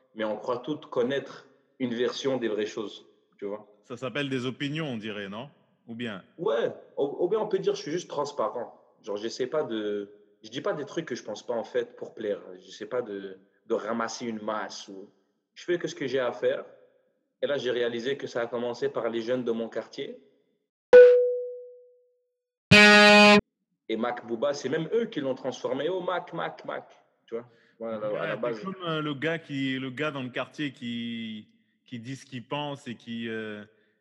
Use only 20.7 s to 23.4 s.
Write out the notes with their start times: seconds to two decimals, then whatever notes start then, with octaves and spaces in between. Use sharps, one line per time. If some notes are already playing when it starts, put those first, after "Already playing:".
20.93 B4
22.72 G#3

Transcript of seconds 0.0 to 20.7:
Mais on croit toutes connaître une version des vraies choses. Tu vois Ça s'appelle des opinions, on dirait, non? Ou bien? Ouais. Ou, bien on peut dire je suis juste transparent. Genre, j'essaie pas de. Je dis pas des trucs que je pense pas en fait pour plaire. Je sais pas de, de ramasser une masse. Ou... Je fais que ce que j'ai à faire. Et là, j'ai réalisé que ça a commencé par les jeunes de mon quartier.